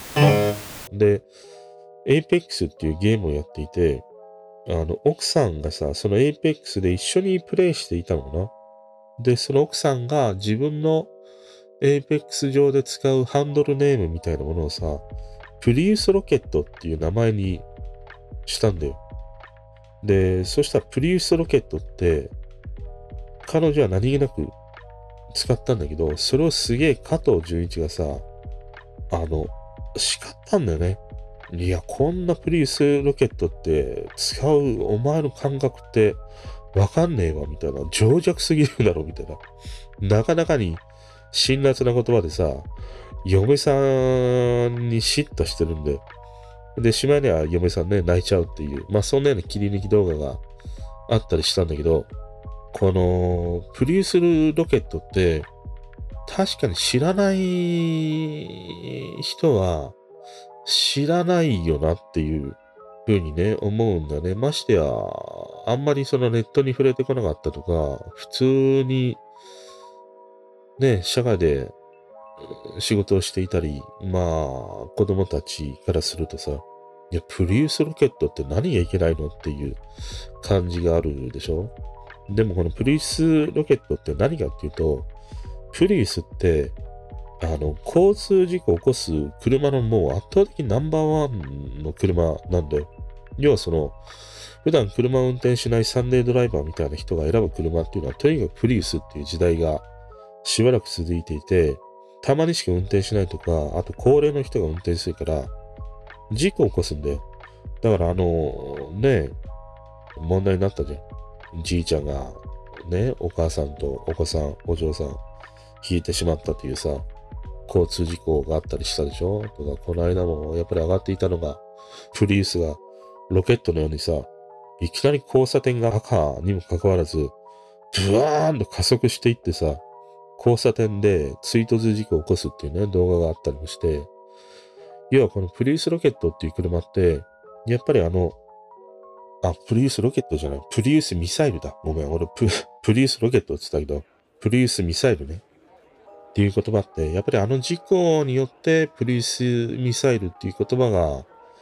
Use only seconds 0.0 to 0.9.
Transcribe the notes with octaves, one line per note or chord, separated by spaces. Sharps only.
D3
G2
G#2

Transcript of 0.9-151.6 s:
で、Apex っていうゲームをやっていて、あの、奥さんがさ、その Apex で一緒にプレイしていたのかな で、その奥さんが自分の Apex 上で使うハンドルネームみたいなものをさ、プリウスロケットっていう名前にしたんだよ。で、そしたらプリウスロケットって、彼女は何気なく使ったんだけど、それをすげえ加藤純一がさ、あの、叱ったんだよね。いや、こんなプリウスロケットって使うお前の感覚ってわかんねえわ、みたいな。情弱すぎるだろ、みたいな。なかなかに辛辣な言葉でさ、嫁さんに嫉妬してるんで。で、しまいには嫁さんね、泣いちゃうっていう。まあ、そんなような切り抜き動画があったりしたんだけど、この、プリウスロケットって、確かに知らない人は知らないよなっていうふうにね、思うんだね。ましてや、あんまりそのネットに触れてこなかったとか、普通に、ね、社会で仕事をしていたり、まあ、子供たちからするとさ、いや、プリウスロケットって何がいけないのっていう感じがあるでしょ？でもこのプリウスロケットって何かっていうと、プリウスって、あの、交通事故を起こす車のもう圧倒的ナンバーワンの車なんだよ。要はその、普段車を運転しないサンデードライバーみたいな人が選ぶ車っていうのは、とにかくプリウスっていう時代がしばらく続いていて、たまにしか運転しないとか、あと高齢の人が運転するから、事故を起こすんだよ。だからあの、ね、問題になったじゃん。じいちゃんが、ね、お母さんとお子さん、お嬢さん、引いてしまったというさ、交通事故があったりしたでしょ？とか、この間もやっぱり上がっていたのが、プリウスがロケットのようにさ、いきなり交差点が赤にもかかわらず、ブワーンと加速していってさ、交差点で追突事故を起こすっていうね、動画があったりもして、要はこのプリウスロケットっていう車って、やっぱりあの、あ、プリウスロケットじゃない。プリウスミサイルだ。ごめん、俺プ、プリウスロケットって言ったけど、プリウスミサイルね。っていう言葉って、やっぱりあの事故によってプリウスミサイルっていう言葉が